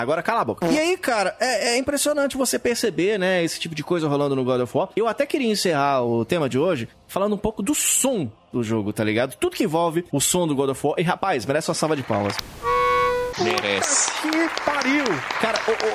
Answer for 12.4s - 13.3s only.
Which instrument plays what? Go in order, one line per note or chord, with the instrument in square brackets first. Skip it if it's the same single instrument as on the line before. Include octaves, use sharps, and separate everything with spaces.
[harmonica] B4 [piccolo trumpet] C#6